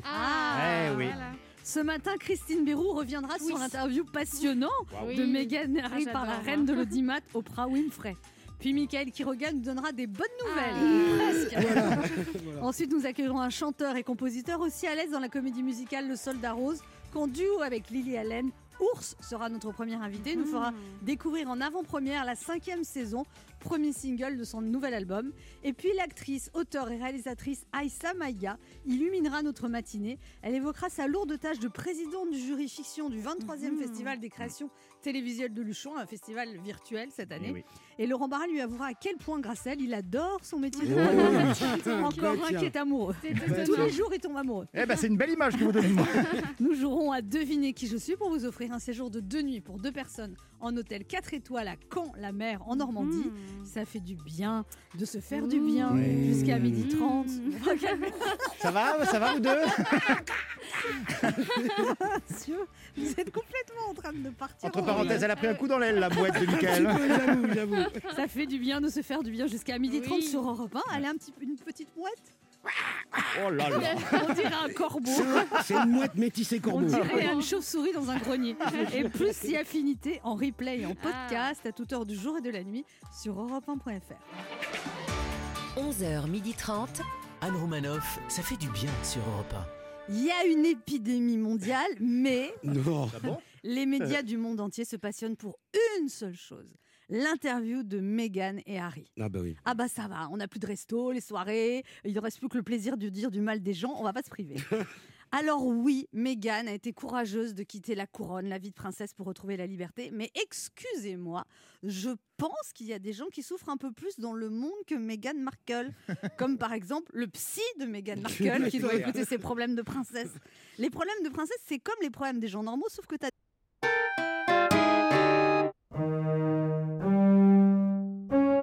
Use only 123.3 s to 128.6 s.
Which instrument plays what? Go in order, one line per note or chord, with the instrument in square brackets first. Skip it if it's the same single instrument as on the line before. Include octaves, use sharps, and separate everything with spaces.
[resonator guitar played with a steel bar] A4 A#4 [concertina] G5
[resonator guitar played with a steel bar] E4
G3 F4
[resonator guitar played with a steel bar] G#3 E4 G#4 [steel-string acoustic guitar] D#4 [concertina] G#5 D#6
[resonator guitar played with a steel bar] D3 F#4 G4
[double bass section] D#3
G3
C#4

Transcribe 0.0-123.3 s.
Ah, Eh oui. voilà. Ce matin, Christine Bérou reviendra Oui. sur l'interview passionnant Oui. de Meghan et Harry Ah, par la reine de l'audimat, Oprah Winfrey. Puis Michael Quiroga nous donnera des bonnes nouvelles. Ah. Presque. Ensuite, nous accueillerons un chanteur et compositeur aussi à l'aise dans la comédie musicale Le Soldat Rose, qu'en duo avec Lily Allen. Ours sera notre premier invité, nous fera découvrir en avant-première la cinquième saison, premier single de son nouvel album. Et puis l'actrice, auteure et réalisatrice Aïssa Maïga illuminera notre matinée. Elle évoquera sa lourde tâche de présidente du jury fiction du 23e Festival des créations télévisuelles de Luchon, un festival virtuel cette année. Eh oui. Et Laurent Barra lui avouera à quel point, grâce à elle, il adore son métier. Oh, oui. Encore un qui est amoureux. C'est Tous les jours, il tombe amoureux. Eh ben, c'est une belle image que vous donnez de moi. Nous jouerons à deviner qui je suis pour vous offrir un séjour de deux nuits pour deux personnes en hôtel 4 étoiles à Caen, la mer, en Normandie. Mmh. Ça fait du bien de se faire du bien Ouais. jusqu'à midi 30. Ça va, ça va, vous deux? Monsieur, vous êtes complètement en train de partir. Entre en parenthèses, elle a pris un coup dans l'aile, la boîte de Michael. peu, j'avoue, j'avoue. vrille. Ça fait du bien de se faire du bien jusqu'à midi 30 Oui. sur Europe 1. Elle est un petit, une petite mouette. Oh là là. On dirait un corbeau. C'est une mouette métissée On corbeau. dirait une chauve-souris dans un grenier. Et plus si affinité en replay et en podcast à toute heure du jour et de la nuit sur europe1.fr. 11h30. Anne Romanoff, ça fait du bien sur Europe Il y a une épidémie mondiale, mais Non. Ah les médias du monde entier se passionnent pour une seule chose l'interview de Meghan et Harry. Ah bah oui. Ah bah ça va, on n'a plus de resto, les soirées, il ne reste plus que le plaisir de dire du mal des gens, on va pas se priver. Alors oui, Meghan a été courageuse de quitter la couronne, la vie de princesse pour retrouver la liberté, mais excusez-moi, je pense qu'il y a des gens qui souffrent un peu plus dans le monde que Meghan Markle, comme par exemple le psy de Meghan Markle qui doit écouter ses problèmes de princesse. Les problèmes de princesse, c'est comme les problèmes des gens normaux, sauf que tu as